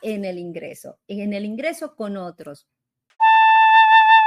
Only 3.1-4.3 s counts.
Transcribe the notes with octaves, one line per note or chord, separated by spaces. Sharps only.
A5